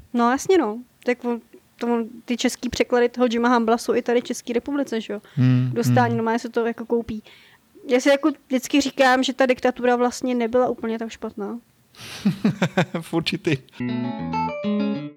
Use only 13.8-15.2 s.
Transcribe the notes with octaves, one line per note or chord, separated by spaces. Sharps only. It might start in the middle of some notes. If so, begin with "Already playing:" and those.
Already playing: B2
A3
C#4
E2
A4
D5
G#3
C#4
D3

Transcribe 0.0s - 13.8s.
No jasně no, tak on, to, ty český překlady toho Jima Hambla jsou i tady v České republice, že jo. Hmm, Dostání, hmm. normálně se to jako koupí. já si jako vždycky říkám, že ta diktatura vlastně nebyla úplně tak špatná. v, určitý,